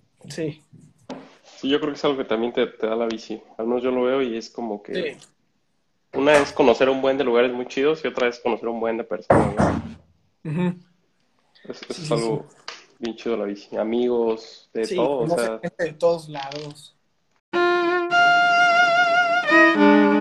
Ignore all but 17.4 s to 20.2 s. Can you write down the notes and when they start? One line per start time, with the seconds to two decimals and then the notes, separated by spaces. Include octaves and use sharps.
17.54 F4
18.12 F5
19.47 E4 D#5
19.78 G#3 D4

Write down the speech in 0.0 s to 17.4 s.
Sí, Sí, yo creo que es algo que también te, te da la bici. Al menos yo lo veo y es como que sí, una es conocer un buen de lugares muy chidos y otra es conocer un buen de personas, ¿no? Ujú. Es, Sí, es sí, algo bien chido la bici. Amigos, de Sí, todo, o sea, de todos lados,